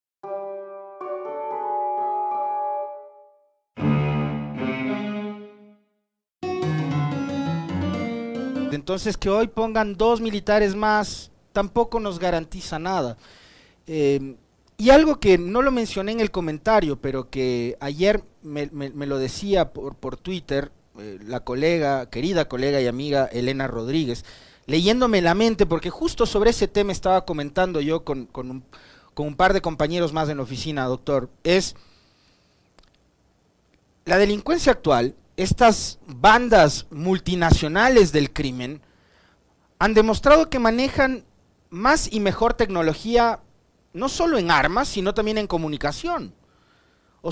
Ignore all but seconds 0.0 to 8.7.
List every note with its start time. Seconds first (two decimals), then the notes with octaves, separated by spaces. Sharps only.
0.23 G3
1.01 F#4 C#5 D5
1.25 D4 A4
1.51 G#4 B4
1.97 G#4 E5
2.31 D5 E6
3.78 D2
4.56 C3
4.86 G#3
6.43 F#4
6.62 D#3
6.78 C#3
6.91 D3
7.11 C#4
7.29 C#4
7.45 E3
7.69 F#2
7.81 D4
7.93 A#3
8.35 C4
8.55 D4